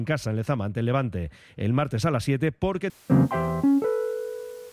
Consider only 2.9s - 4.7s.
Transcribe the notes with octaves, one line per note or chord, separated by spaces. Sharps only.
E2 C#3 F#3 A#3 C4
E2 G4 C5 E5 G5 C6
C#4
A4 B4